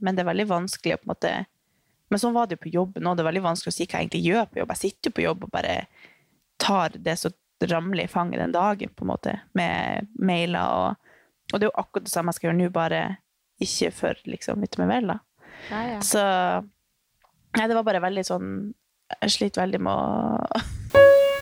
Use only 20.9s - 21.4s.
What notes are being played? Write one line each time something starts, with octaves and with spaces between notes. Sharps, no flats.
C#5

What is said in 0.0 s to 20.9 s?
men det er veldig vanskelig å på en måte Men sånn var det jo på jobb nå. Det er veldig vanskelig å si hva jeg egentlig gjør på jobb. Jeg sitter jo på jobb og bare tar det som ramler i fanget den dagen, på en måte, med mailer og Og det er jo akkurat det samme jeg skal gjøre nå, bare ikke for liksom litt med vel, da. Ja, ja. Så Nei, det var bare veldig sånn Jeg sliter veldig med å,